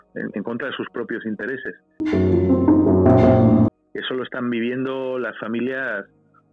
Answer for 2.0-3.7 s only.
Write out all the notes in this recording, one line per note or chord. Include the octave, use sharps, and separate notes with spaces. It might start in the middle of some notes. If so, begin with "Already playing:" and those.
Already playing: D#4
F#2
F3
C4
D#4
F#2
A#1
A#1
A2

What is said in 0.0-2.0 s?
en, contra de sus propios intereses.